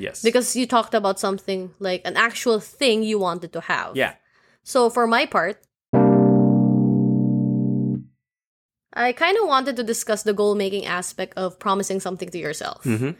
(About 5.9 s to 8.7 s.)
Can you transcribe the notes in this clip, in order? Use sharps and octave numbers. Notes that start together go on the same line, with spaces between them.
C3 G3 A#3 D4